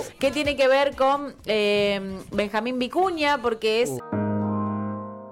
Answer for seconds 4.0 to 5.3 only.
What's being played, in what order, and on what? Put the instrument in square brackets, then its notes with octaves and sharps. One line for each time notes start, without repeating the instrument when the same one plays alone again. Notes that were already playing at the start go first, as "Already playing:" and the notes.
Already playing: [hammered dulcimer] D#3 A#3 D#4
[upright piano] G#2 [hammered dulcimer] C3
[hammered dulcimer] F3 C4 F4
C3